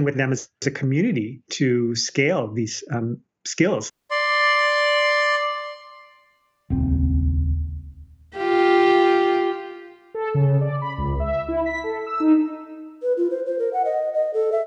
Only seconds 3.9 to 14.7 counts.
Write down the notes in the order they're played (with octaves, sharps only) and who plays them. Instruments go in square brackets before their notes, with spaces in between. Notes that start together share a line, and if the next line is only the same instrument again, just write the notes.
[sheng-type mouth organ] D5 C6
[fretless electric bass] D#1 G#1 C#2 C4
[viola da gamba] F4 G4
[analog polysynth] A4
C#3
D5
B5
C#2
E5
E4
B6
A4
E6
D#4
[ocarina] B4
F4
C5
C5
A#4
F#5
D#5
D#5
A4
E5